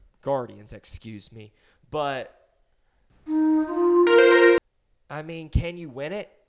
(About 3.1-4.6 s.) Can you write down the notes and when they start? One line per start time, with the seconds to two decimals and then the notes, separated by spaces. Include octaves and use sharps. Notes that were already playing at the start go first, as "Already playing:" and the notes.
3.27 D#4
3.67 F4
4.06 F4 A#4
4.18 C5
4.31 A#4